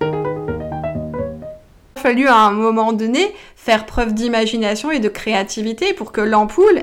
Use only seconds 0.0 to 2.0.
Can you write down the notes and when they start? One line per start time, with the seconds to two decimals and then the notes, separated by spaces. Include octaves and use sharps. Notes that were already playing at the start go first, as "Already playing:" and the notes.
0.01 D#3 A#4
0.13 G#4
0.24 D#3 B4
0.36 G#4
0.48 D#2 A#4
0.60 D#5
0.71 D#3 G5
0.84 E5
0.95 D#2 D#5
1.14 B4
1.18 D#2 C#5
1.42 D#5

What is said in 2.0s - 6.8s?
fallu à un moment donné faire preuve d'imagination et de créativité pour que l'ampoule